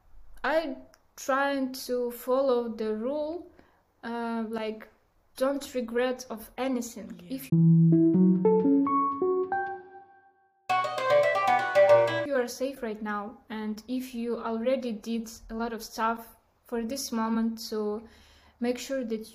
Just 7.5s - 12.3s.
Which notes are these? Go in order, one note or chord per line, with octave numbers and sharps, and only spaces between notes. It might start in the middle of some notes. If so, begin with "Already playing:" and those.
E3
E4
F#3
A4
C#4
C#6
F#4
G5
F#4
D#5
C5
D3
E5
G4
B3
F#4
G3
A#2
E4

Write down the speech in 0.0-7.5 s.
I trying to follow the rule, uh, like don't regret of anything. Yeah. If